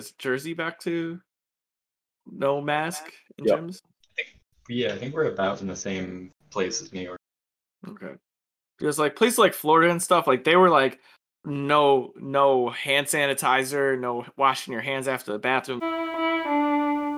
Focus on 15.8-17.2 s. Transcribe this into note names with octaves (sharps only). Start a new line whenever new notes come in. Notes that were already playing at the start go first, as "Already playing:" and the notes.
Already playing: E4
E4
D4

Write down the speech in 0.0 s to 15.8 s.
Is Jersey back to no mask in Yep. gyms? Yeah, I think we're about in the same place as New York. Okay. Because like places like Florida and stuff, like they were like no no hand sanitizer, no washing your hands after the bathroom.